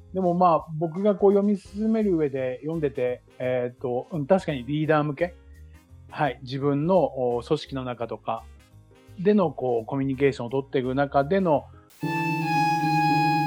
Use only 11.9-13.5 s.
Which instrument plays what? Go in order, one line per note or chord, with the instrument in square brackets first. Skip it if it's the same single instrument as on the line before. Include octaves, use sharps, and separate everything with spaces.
[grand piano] D3 E3 [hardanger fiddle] A5
[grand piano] D#3
[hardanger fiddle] G#5
[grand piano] D3
[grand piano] D#3 [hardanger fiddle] G#5
[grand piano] D3 E3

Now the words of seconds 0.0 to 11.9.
でもまあ、僕がこう読み進める上で読んでて、えっ、と、うん確かにリーダー向け。はい。自分のお組織の中とかでのこう、コミュニケーションを取っていく中での、